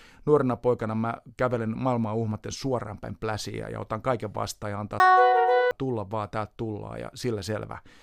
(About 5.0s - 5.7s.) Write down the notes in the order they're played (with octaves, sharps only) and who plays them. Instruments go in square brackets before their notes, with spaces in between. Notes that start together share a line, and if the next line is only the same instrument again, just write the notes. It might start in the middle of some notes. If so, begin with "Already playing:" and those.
Already playing: [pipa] F#4
[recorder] B4
A#4
B4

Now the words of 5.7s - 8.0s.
tulla vaan, täältä tullaan ja sillä selvä.